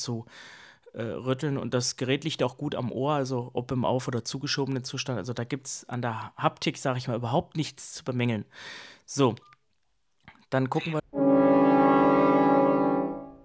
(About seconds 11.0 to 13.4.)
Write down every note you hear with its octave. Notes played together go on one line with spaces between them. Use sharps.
D3 E3 G3 C#4